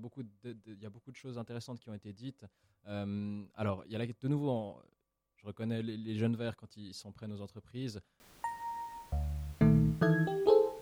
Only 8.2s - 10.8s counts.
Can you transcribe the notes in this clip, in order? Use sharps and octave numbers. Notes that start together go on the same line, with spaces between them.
A#5
D2
B1 A#2 D#3 A3
D#3 E3 A4 E5 G#6
G4
E4 G#4 A4 C5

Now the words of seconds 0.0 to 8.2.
beaucoup de, de- il y a beaucoup de choses intéressantes qui ont été dites. Euh, alors, il y a la- de nouveau, je reconnais les, les jeunes verts quand ils s'en prennent aux entreprises.